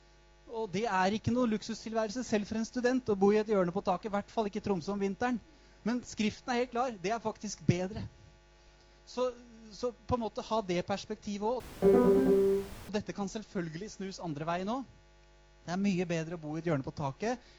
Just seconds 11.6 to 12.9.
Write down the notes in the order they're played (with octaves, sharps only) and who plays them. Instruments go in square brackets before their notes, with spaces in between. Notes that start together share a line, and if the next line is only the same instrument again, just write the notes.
[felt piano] G3
B3
G3
C4
G3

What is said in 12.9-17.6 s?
Og dette kan selvfølgelig snus andre veien òg. Det er mye bedre å bo i et hjørne på taket